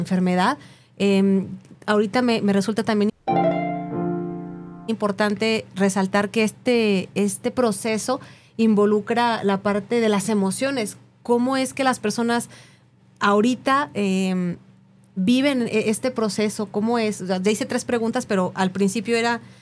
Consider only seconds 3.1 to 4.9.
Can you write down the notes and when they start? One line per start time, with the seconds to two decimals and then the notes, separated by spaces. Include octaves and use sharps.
3.27 D3 F3 C4 F4 G5
3.36 F5
3.44 E5
3.51 F5
3.91 D3 F3 C4 F4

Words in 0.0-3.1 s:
enfermedad. Em, ahorita me, me, resulta también